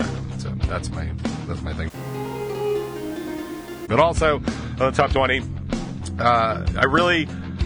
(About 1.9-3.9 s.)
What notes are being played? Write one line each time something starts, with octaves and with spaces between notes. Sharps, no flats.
C#2 C3 F3
G#4
A#4
G#4
G4
G#4
F4
D#4
F4
D#4
F4
F4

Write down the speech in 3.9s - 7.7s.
But also on the top twenty, uh, I really,